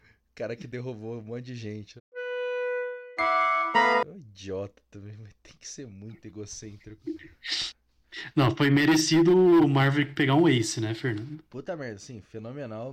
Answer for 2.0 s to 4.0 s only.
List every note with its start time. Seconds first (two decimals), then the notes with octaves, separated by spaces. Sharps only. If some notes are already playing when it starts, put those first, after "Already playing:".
2.15 B4
3.19 E4 E5 F#5 D6 C7
3.75 A3 B3 B4 F5 A#5 B5